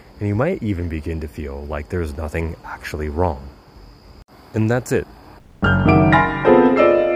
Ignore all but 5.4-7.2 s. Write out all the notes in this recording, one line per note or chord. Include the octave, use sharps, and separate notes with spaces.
F#1 F6 G6
F#1 D#3 F#3 E5 D6 D7
G#5 B5 C6 F6 A6 A#6
B3 C4 F4 G#4 A4 C5
F4 D5 D#5 E6 C7